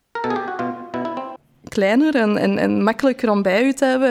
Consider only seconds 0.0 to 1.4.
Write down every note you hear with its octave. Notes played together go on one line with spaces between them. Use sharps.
A#4
B2 A4
G#4
G4
F#4
B2 F4
B2 E4
E4
C4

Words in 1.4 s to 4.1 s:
kleiner en, en, en makkelijker om bij je te hebben.